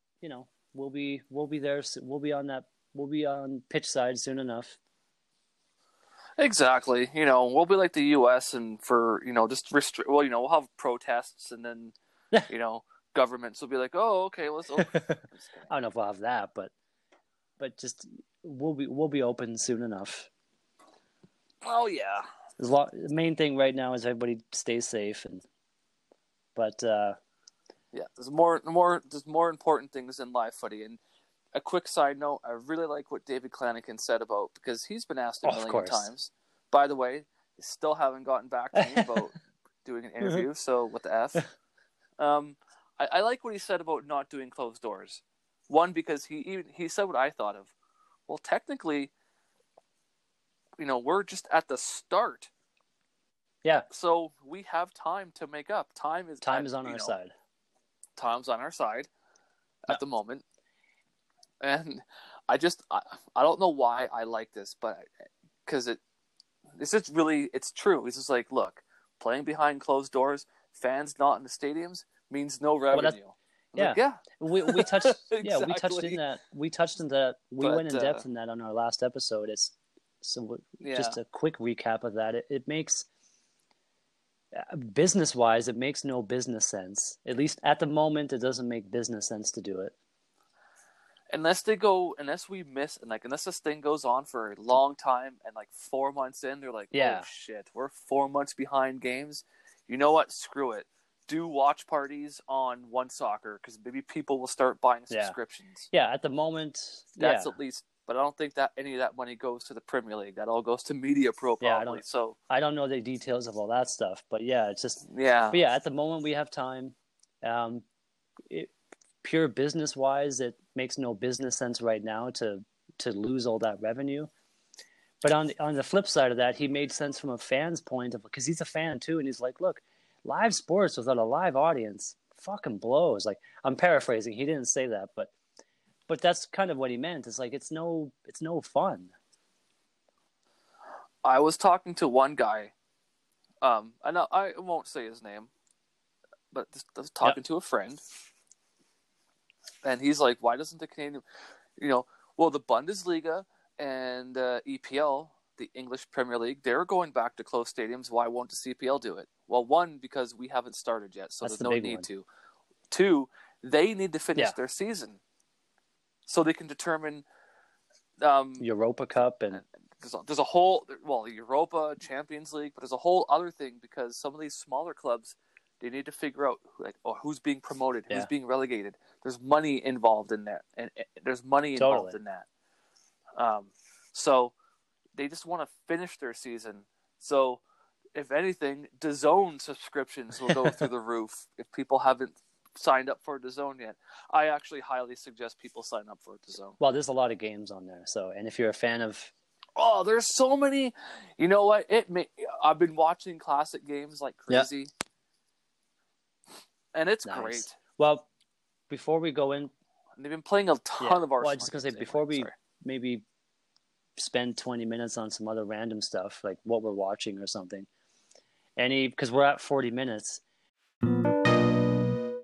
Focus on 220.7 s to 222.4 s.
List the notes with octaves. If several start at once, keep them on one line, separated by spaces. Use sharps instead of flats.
A#2 F3 B3
D4 B4
B1 A#2 D#5
B4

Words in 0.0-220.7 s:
you know we'll be we'll be there. We'll be on that. We'll be on pitch side soon enough. Exactly. You know, we'll be like the U.S. and for you know just restrict. Well, you know, we'll have protests and then you know governments will be like, oh, okay, let's. Open. I don't know if we'll have that, but but just we'll be we'll be open soon enough. oh yeah. The main thing right now is everybody stay safe and but uh Yeah, there's more, more, there's more important things in life, buddy, And a quick side note: I really like what David Clanachan said about because he's been asked a million times. By the way, still haven't gotten back to me about doing an interview. So what the f? Um, I, I like what he said about not doing closed doors. One because he even he said what I thought of. Well, technically, you know, we're just at the start, yeah, so we have time to make up. Time is time at, is on our know, side. time's on our side at the moment. And I just I, I don't know why I like this, but because it this is really it's true. It's just like look, playing behind closed doors, fans not in the stadiums means no revenue. I'm like, yeah. yeah, We we touched yeah, we touched in that we touched in that we But, went in depth uh, in that on our last episode. It's so yeah, just a quick recap of that. It, it makes business wise, it makes no business sense. At least at the moment, it doesn't make business sense to do it. Unless they go, unless we miss, and like unless this thing goes on for a long time, and like four months in, they're like, Yeah. oh shit, we're four months behind games. You know what? Screw it. Do watch parties on One Soccer because maybe people will start buying Yeah. subscriptions. Yeah, at the moment, That's yeah, at least, but I don't think that any of that money goes to the Premier League. That all goes to Media Pro Yeah, I probably. don't- so I don't know the details of all that stuff, but yeah, it's just yeah, but yeah, at the moment we have time. Um, it, pure business wise, it makes no business sense right now to to lose all that revenue. But on the, on the flip side of that, he made sense from a fan's point of because he's a fan too, and he's like, look, live sports without a live audience fucking blows. Like I'm paraphrasing, he didn't say that, but but that's kind of what he meant. It's like it's no it's no fun. I was talking to one guy. Um, I know I won't say his name, but just, I was talking to a friend, and he's like, "Why doesn't the Canadian, you know, well, the Bundesliga and uh, EPL, the English Premier League, they're going back to closed stadiums. Why won't the CPL do it? Well, one because we haven't started yet, so That's there's the no need one. to. Two, they need to finish Yeah. their season, so they can determine." Um, Europa Cup and there's a, there's a whole well Europa Champions League, but there's a whole other thing because some of these smaller clubs they need to figure out like oh, who's being promoted, who's Yeah. being relegated. There's money involved in that, and, and there's money involved Totally. in that. Um, so they just want to finish their season. So if anything, DAZN subscriptions will go through the roof if people haven't signed up for DAZN yet. I actually highly suggest people sign up for DAZN. well, there's a lot of games on there. So, and if you're a fan of Oh, there's so many. You know what? It may, I've been watching classic games like crazy, and it's Nice. great. well, before we go in, they've been playing a ton Yeah. of our. Well, I was just gonna say, before we- Sorry. maybe spend 20 minutes on some other random stuff like what we're watching or something any because we're at 40 minutes